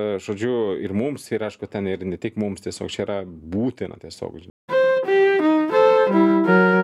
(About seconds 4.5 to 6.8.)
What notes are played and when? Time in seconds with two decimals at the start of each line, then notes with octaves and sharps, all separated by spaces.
4.70 C5
5.05 G4
5.42 D#4
5.72 A4 C5
6.10 G3 E4
6.46 F#3 A#4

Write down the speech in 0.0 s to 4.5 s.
žodžiu ir mums ir aišku ten ir ne tik mums tiesiog čia yra būtina tiesiog